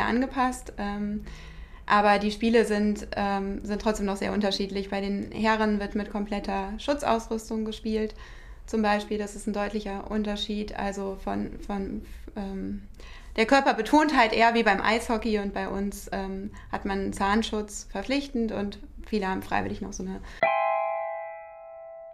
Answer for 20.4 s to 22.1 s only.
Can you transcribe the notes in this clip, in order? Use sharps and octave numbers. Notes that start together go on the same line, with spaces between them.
E5 G5 G#5 C6